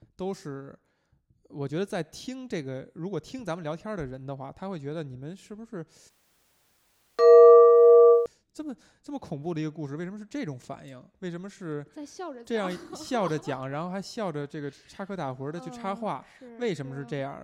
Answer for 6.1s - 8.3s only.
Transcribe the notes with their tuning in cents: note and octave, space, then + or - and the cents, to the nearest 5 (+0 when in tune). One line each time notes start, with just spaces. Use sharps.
A#4 +20 E5 +0 D6 -10